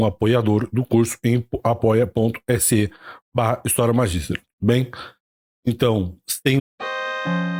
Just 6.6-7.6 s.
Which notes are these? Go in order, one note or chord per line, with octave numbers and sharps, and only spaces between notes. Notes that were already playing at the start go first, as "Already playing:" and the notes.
C5 D#5 G5 C#6
F3 C#4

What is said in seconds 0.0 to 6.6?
apoiador do curso em apoia.se barra História Magíster. Bem, então, sem